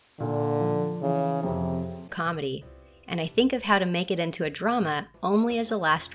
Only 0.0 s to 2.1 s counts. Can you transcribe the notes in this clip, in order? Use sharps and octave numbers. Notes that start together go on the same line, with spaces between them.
A#2 D3
F3
C#3 E3
F2 C3